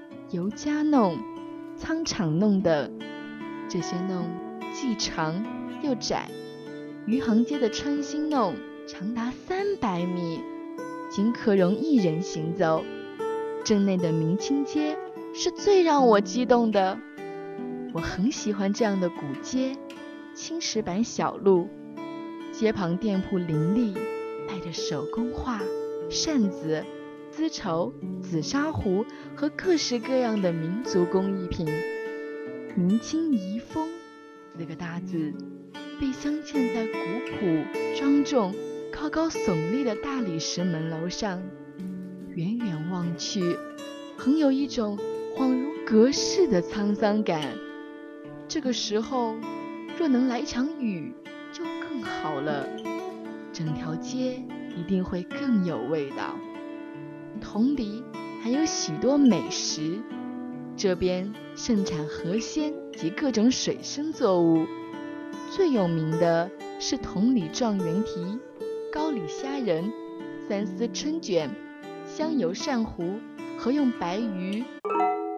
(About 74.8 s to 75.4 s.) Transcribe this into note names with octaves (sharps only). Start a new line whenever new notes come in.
G#4
A#4
E4
F#5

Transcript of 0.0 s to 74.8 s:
尤家弄、仓场弄等。这些弄既长又窄。余杭街的穿心弄长达三百米，仅可容一人行走。镇内的明清街是最让我激动的，我很喜欢这样的古街。青石板小路，街旁店铺林立，手工画、扇子、丝绸、紫砂壶和各式各样的民族工艺品。明清遗风四个大字被镶嵌在古朴庄重、高高耸立的大理石门楼上，远远望去，很有一种恍如隔世的沧桑感。这个时候。若能来场雨，就更好了，整条街一定会更有味道。同里还有许多美食，这边盛产河鲜及各种水生作物，最有名的是同里状元蹄、高里虾仁、三丝春卷、香油鳝糊和用白鱼、